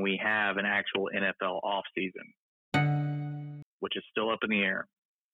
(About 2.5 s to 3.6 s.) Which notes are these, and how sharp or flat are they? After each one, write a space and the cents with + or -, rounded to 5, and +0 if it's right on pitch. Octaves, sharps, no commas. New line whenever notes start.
D3 -5 D#5 +0 F#5 +0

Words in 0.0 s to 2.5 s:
We have an actual NFL offseason,